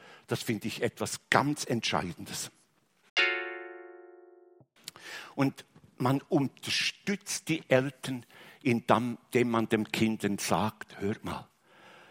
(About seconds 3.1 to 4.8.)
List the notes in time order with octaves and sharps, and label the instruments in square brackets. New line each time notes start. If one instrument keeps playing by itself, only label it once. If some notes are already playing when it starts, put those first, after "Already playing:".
[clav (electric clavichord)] F4 F#4 A4 C#5 F5